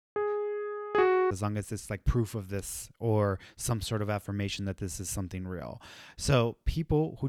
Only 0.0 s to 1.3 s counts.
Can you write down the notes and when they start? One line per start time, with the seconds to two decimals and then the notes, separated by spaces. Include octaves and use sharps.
0.16 G#4
0.95 G#4
0.98 F#4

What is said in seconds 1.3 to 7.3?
as long as it's like proof of this or some sort of affirmation that this is something real. So people who